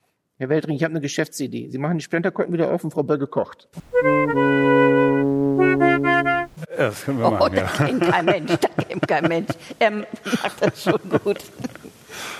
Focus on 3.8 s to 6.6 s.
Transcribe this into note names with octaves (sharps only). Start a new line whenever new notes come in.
B4
D3 C5
A#4
C#3 B4
F#4
F4
F4
F4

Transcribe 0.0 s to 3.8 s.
Herr Weltring, ich habe eine Geschäftsidee. Sie machen die Splinterketten wieder auf und Frau Böll gekocht.